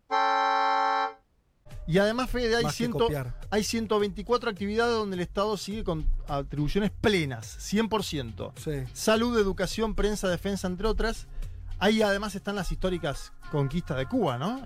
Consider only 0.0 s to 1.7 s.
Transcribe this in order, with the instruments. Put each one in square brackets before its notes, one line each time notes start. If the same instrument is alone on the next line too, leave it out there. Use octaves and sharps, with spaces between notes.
[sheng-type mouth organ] C#4 A4 G5 C6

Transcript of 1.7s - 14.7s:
Y además, Fede, hay, ciento- hay 124 actividades donde el Estado sigue con atribuciones plenas, 100%. Sí. Salud, educación, prensa, defensa, entre otras. Ahí además están las históricas conquistas de Cuba, ¿no?